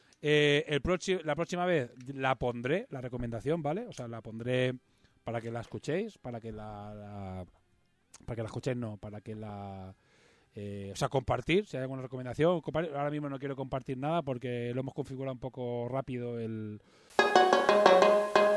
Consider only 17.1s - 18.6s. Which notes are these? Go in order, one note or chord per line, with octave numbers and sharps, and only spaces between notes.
G#4
F#4
C#4
G#3
F#3
G#3
G#3